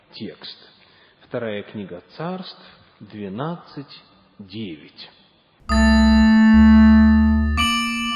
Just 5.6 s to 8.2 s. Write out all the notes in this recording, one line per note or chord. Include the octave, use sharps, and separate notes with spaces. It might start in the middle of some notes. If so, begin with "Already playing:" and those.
C2 A3 D#6 A6
D2
A#3 D6 D7 F#7